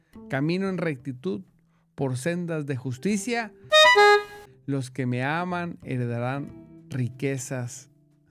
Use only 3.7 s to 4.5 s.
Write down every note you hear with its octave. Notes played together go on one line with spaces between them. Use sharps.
D#5
B5
G#4